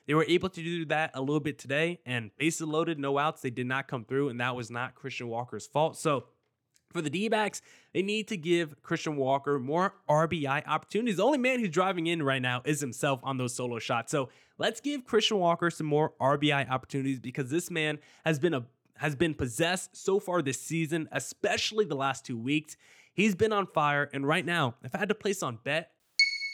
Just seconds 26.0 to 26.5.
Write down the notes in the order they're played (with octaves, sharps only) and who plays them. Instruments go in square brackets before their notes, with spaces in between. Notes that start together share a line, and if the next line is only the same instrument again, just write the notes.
[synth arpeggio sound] C#7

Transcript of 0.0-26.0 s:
They were able to do that a little bit today, and bases loaded, no outs, they did not come through, and that was not Christian Walker's fault. So for the D backs, they need to give Christian Walker more RBI opportunities. The only man who's driving in right now is himself on those solo shots. So let's give Christian Walker some more RBI opportunities because this man has been a has been possessed so far this season, especially the last two weeks. He's been on fire, and right now, if I had to place on bet,